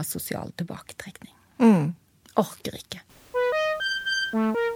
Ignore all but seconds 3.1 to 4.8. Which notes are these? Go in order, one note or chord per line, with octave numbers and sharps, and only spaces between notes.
B4
D#5
G6
G6
A3
A#4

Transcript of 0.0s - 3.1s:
sosial tilbaketrekning. Mm. Orker ikke.